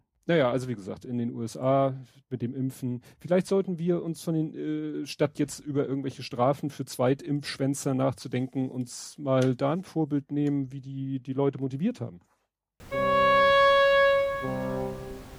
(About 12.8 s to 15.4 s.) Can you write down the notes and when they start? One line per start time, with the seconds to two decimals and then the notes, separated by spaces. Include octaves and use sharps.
12.92 C3 G3 C#5
14.42 C3 G3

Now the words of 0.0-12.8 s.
Naja, also wie gesagt, in den USA mit dem Impfen. Vielleicht sollten wir uns von den, äh, statt jetzt über irgendwelche Strafen für Zweitimpfschwänzer nachzudenken, uns mal da ein Vorbild nehmen, wie die, die Leute motiviert haben.